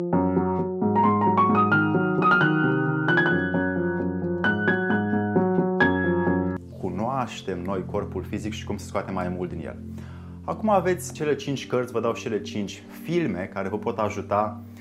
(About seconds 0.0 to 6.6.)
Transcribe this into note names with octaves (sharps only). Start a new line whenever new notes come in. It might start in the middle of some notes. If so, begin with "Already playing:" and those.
Already playing: F3
F#2
F#3
F#3
G#2
A#5
G#2 C6
A#5
F#3
C#6
G#2
D#6
D#3 F6
F#3
F#3 D#6
F6
D#3 F#6
C3
D#3
F3 F#6
G#6
F#6
F#2
F#2
F3
F#2
F3
G#2 F#6
F#3 G#6
G#2 F#6
G#2
F#3
F#3
F#2 G#6
F3
F#2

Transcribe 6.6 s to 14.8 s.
cunoaștem noi corpul fizic și cum să scoatem mai mult din el. Acum aveți cele 5 cărți, vă dau și cele 5 filme care vă pot ajuta